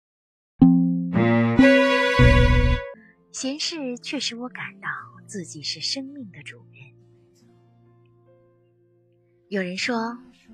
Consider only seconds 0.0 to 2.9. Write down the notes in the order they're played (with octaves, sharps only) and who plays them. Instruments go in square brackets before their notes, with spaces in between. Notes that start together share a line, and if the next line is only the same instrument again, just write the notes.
[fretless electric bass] F3 C4
[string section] A#2
[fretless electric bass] C4 [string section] B4 C#5
[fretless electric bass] D1 A#1 B2